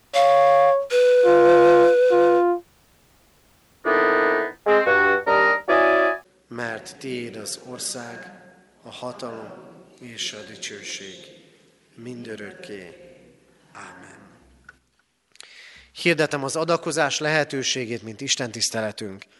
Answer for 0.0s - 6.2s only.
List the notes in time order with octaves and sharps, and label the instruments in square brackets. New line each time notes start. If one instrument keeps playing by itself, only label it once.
[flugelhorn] C#5 [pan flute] F5
[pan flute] B4
[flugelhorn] F4
F4
[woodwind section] F2 D#3 E3 B3 D4 D#4
G#3 C4
G2 F#4
D#2 G3 D4 A#4 D#5 A#5
C#4 E4 F#4 D5 D#5 G#5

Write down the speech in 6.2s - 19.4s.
mert Tiéd az ország, a hatalom és a dicsőség mindörökké. Ámen. Hirdetem az adakozás lehetőségét, mint Isten tiszteletünk